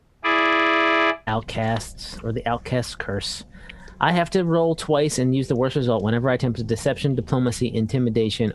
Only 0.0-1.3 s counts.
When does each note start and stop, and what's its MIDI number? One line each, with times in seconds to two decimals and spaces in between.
0.24 1.10 64
0.24 1.10 68
0.24 1.10 74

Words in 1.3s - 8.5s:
outcasts or the outcast curse. I have to roll twice and use the worst result whenever I attempt a deception, diplomacy, intimidation,